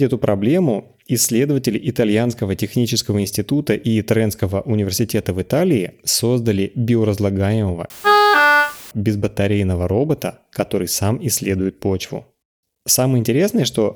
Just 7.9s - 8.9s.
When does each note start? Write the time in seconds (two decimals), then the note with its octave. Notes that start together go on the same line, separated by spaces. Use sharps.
8.05 G#4
8.34 D4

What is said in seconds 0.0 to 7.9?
эту проблему, исследователи Итальянского технического института и Тренского университета в Италии создали биоразлагаемого